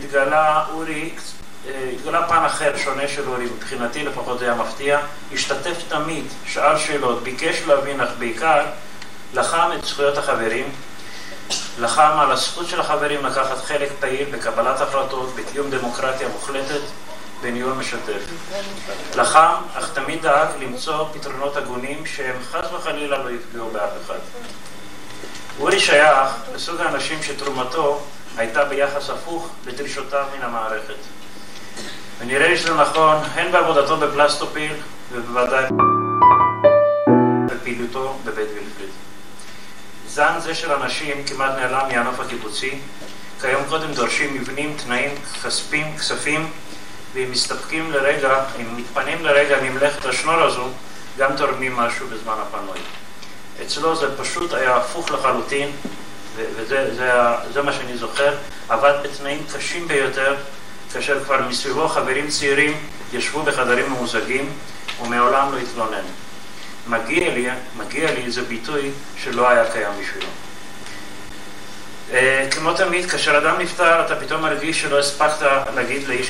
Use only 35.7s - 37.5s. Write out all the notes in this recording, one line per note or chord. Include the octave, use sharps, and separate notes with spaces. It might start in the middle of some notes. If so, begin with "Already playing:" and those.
Already playing: A2 F#3 D4
D6
B5
D6
B5
D5
B2 B3 E4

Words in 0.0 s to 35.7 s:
התגלה אורי, אה, התגלה פן אחר, שונה של אורי, מבחינתי לפחות זה היה מפתיע, השתתף תמיד, שאל שאלות, ביקש להבין, אך בעיקר לחם את זכויות החברים, לחם על הזכות של החברים לקחת חלק פעיל בקבלת החלטות, בקיום דמוקרטיה מוחלטת, בניהול משתף. לחם, אך תמיד דאג למצוא פתרונות הגונים שהם חס וחלילה לא יפגעו באף אחד. אורי שייך לסוג האנשים שתרומתו הייתה ביחס הפוך לדרישותיו מן המערכת. ונראה לי שזה נכון הן בעבודתו בפלסטופיל ובוודאי